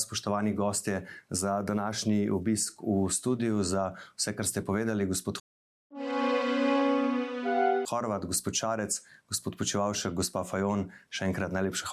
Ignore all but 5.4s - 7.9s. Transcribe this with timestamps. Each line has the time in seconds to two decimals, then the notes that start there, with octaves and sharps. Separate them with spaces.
5.93 B3 C#4 B4 C5
6.71 B3
7.44 G4 F5 F#5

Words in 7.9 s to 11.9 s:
Horvat, gospod Čarec, gospod Počevalšek, gospa Fajon. Še enkrat najlepša